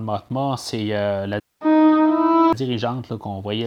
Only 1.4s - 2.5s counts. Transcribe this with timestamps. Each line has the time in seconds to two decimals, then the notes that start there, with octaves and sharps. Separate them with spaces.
1.63 D#4
2.10 E4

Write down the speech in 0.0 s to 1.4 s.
Mothma, c'est la